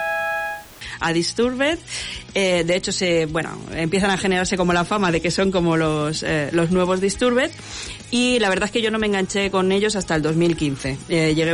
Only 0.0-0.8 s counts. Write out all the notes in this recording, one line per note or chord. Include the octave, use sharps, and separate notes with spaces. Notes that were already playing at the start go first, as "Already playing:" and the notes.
Already playing: E5 G#5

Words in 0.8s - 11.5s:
a Disturbed, eh, de hecho se, bueno, empiezan a generarse como la fama de que son como los, los nuevos Disturbed, y la verdad es que yo no me enganché con ellos hasta el 2015. Eh, llegué